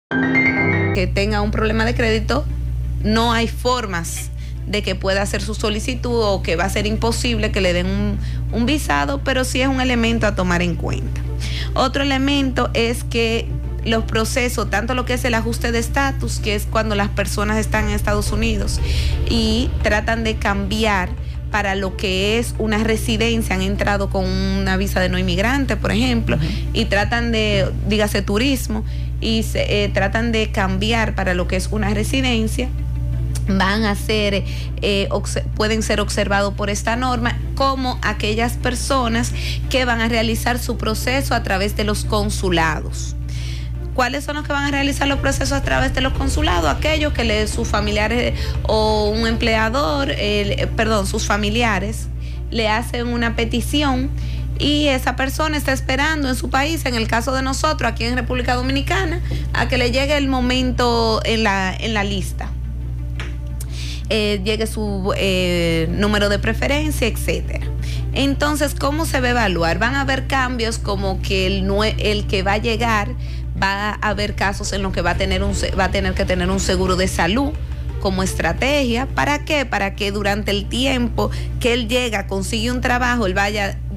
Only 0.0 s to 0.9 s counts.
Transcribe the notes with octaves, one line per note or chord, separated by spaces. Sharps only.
F2 C3 E3 G6
A#6
C7
C#7
G2 E3 C7
A#6